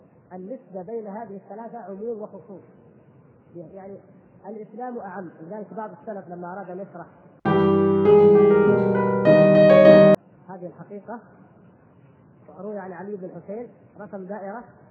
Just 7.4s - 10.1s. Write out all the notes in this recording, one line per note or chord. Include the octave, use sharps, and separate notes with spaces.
G2 E3 G3 G4
G#2 E3 G3 G#4
G4
A#4
E2 B2 G3
B4
E2 D#3 G3 D#5
D#5
C#5
E2 D#3 G3 D#5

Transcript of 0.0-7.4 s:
النسبة بين هذه الثلاثة عموم وخصوص. يعني الإسلام أعم. لذلك بعض السلف لما أراد أن يشرح